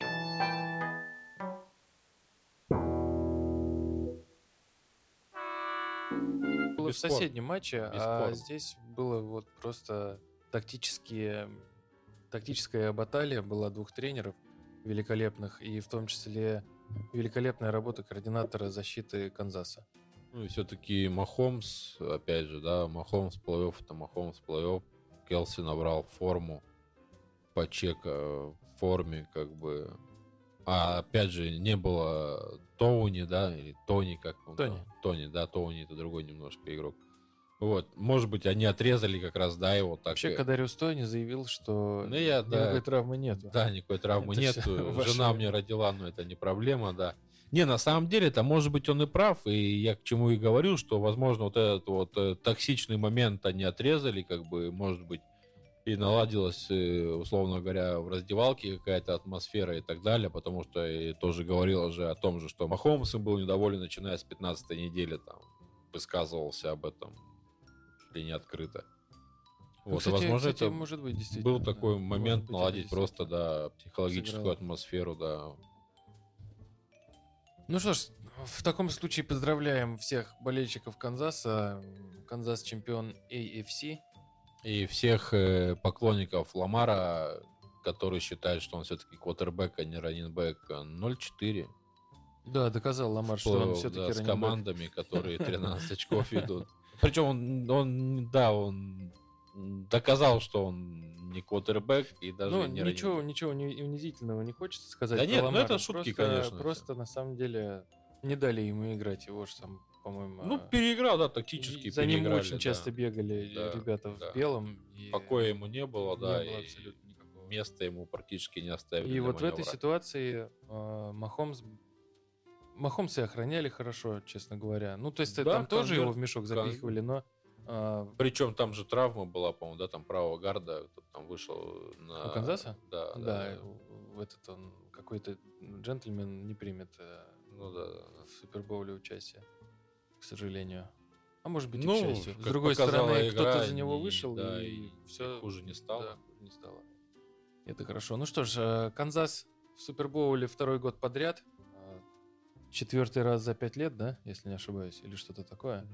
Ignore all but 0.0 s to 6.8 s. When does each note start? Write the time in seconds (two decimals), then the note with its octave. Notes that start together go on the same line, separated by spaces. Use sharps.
0.01 B1 B2 E3 A5
0.40 A#2 G3 G5
0.81 B3 G#4 D#5
1.40 F#3 G3
2.71 E2 B2
5.35 E4 F#4 D5
6.11 A#1 C#4
6.42 D2 F5